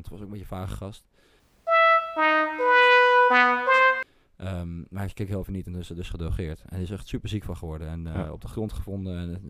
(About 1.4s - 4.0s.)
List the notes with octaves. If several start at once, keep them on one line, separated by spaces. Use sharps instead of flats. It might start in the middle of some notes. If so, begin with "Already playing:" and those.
E5
D#4
B4
B3
C5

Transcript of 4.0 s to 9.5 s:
Ehm, maar hij keek heel even niet en dus, dus gedrogeerd. En hij is echt super ziek van geworden en eh, Ja. op de grond gevonden. En, eh,